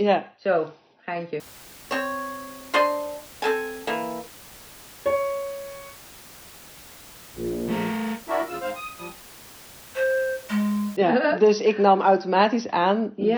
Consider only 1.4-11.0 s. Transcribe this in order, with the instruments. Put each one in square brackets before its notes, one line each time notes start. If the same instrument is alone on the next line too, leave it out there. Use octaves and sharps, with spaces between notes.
[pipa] C4 C#5
D4 C5 D#5 C6
C4 A4 G#5
E3 A#3
[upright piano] C#5
[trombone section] A#1
[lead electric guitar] A3 A#4
[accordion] D4 E4 F#4 A#4 D5 E5
E2 C#3 F4 E6
G#2 C4 C5 F5
D#6
F3 G3 D#6
[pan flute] C5
G#3